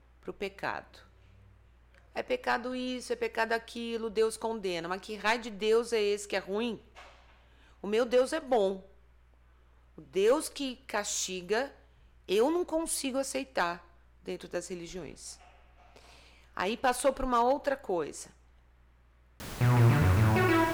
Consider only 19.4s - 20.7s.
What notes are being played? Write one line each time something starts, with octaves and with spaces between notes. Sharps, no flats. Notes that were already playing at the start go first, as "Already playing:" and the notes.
B2
A#2
D3
F#2
A2
F#4
E4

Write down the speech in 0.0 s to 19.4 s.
pro pecado. É pecado isso, é pecado aquilo, Deus condena. Mas que raio de Deus é esse que é ruim? O meu Deus é bom. O Deus que castiga, eu não consigo aceitar dentro das religiões. Aí passou para uma outra coisa.